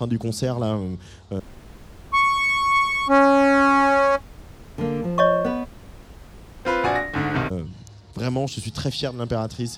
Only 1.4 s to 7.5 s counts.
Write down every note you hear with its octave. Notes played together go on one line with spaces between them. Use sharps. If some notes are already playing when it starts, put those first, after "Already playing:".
C#6
C#4
D3 A#3
F3
C#5 D#5 C#6
B3 B4
C4 F4 B4
A#1 F#4 D5 G#5
A#6
D2 G#2 D3
B1 C3 D#3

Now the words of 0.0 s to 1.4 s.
du concert là